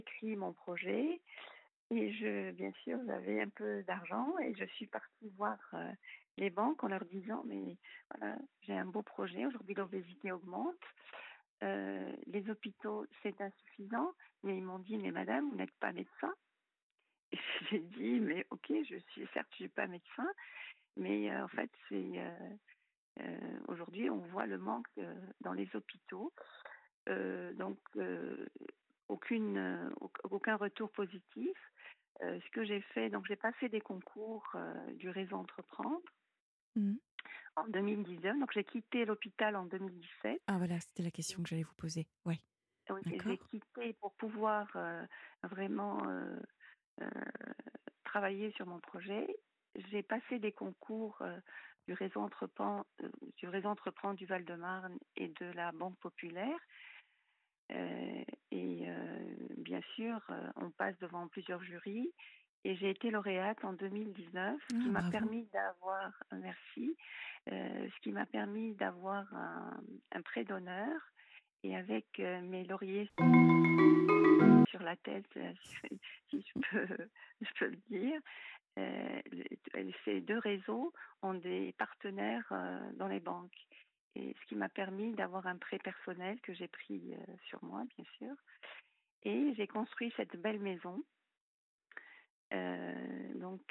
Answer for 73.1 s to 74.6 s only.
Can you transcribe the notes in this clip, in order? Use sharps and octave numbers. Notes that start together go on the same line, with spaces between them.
E3 B3 E4
E4
E4
E4
D#4 F#4
E4 G#4
D#4 F#4
D#3 G#3 B3 E4